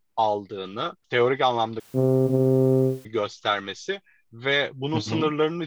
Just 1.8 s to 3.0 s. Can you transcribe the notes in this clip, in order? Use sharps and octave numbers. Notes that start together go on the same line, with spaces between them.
C3
C3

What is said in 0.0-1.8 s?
aldığını teorik anlamda